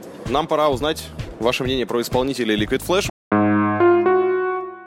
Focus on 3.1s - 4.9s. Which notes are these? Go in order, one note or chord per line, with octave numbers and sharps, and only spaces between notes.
G#2
F4
F#4